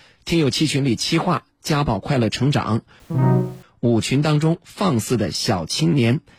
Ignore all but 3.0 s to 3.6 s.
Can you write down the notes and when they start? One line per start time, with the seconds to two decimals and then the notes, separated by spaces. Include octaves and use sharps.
3.10 E3
3.14 C3
3.18 D#4
3.22 F#3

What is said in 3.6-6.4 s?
五群当中放肆的小青年